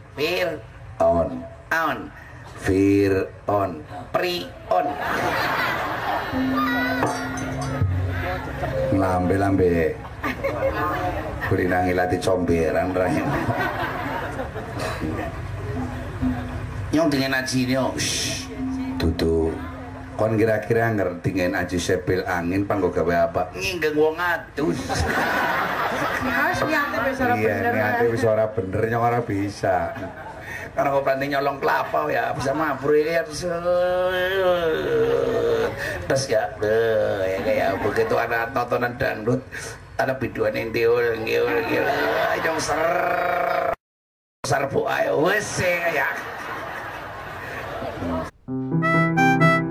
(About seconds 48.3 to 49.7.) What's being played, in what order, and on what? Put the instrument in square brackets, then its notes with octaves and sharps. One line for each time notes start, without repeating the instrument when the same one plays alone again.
[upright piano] C3
E3
[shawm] E5
[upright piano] E3
[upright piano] C3 [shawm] G5
[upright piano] E3 [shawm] E5